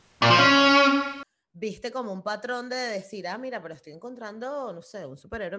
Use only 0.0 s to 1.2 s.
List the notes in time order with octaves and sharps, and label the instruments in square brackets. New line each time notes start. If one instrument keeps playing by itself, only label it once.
[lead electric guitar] A#2
F3
C#4